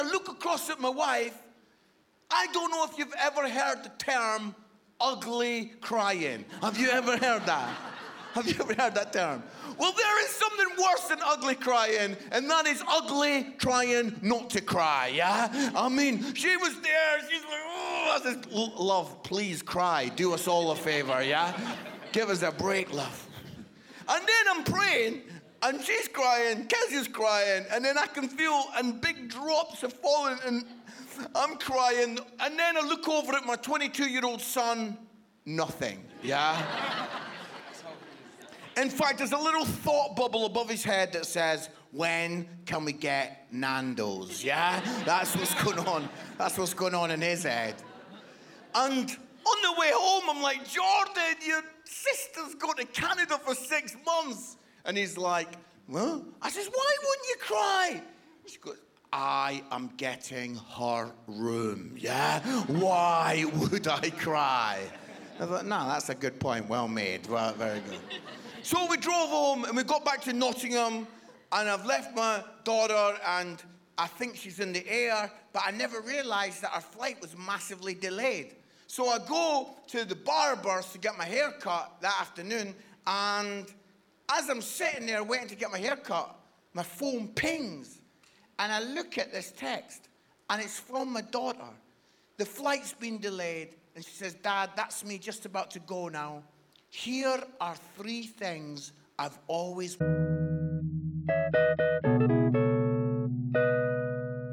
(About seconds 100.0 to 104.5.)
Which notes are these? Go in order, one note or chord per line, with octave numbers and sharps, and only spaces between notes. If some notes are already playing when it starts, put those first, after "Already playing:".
Already playing: E2 D#3 B4 D#5
C#5 E5
B4 D#5
B4 D#5
C#2 B2 A4 C#5
A4
E4 G#4
A4 C#5
B4 D#5